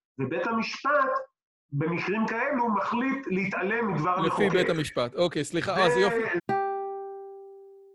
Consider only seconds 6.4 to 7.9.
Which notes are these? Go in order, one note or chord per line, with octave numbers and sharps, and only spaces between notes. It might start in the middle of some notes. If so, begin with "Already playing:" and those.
G4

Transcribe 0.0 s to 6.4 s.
ובית המשפט, במקרים כאלו, מחליט להתעלם מדבר המחוקק. לפי בית המשפט. אוקיי, סליחה, אז יופי.